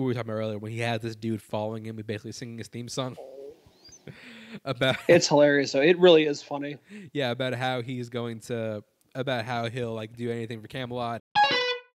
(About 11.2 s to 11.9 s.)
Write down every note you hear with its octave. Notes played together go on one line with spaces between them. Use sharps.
G#5
C#5
B4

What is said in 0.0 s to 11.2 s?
were talking about earlier when he had this dude following him, basically singing his theme song about It's hilarious. So it really is funny. yeah about how he's going to about how he'll like do anything for Camelot.